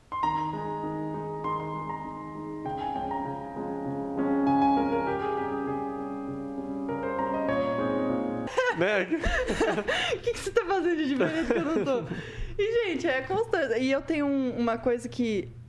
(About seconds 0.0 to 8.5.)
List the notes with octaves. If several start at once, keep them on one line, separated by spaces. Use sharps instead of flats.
C6
D#3 A#5
G#3 D#4
D#3
G#3 D#4
D#3 C6
C6
G#3 D#4
A#5
D#3
G#3 D#4
C#3 G5
G#5
F3 G#3 C#4 G5
A#5
C#3
F3 G#3 C#4
C#3
F3 G#3 C#4
C#3 G#5
G#5
F3 G#3 C#4 A#4
A#4
C#3 G4
G#4
G3 C#4 G4
G#4
C#3 G#4
G3 C#4
C#3
G3 C#4
C#3 A#4
C5
G3 C#4 A#5
D#5
A#2 C#5
G#3 C4 D#4
A#2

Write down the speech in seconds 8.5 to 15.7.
né? O que, que você tá fazendo de diferente que eu não tô? E, gente, é constante. E eu tenho um- uma coisa que